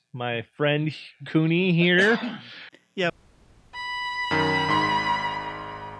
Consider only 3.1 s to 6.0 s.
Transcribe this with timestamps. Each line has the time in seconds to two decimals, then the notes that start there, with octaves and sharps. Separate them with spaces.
3.74 B5
4.31 F#2 D#3
4.68 G#1 G#2 C6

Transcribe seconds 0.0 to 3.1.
my friend Kuni here. Yeah,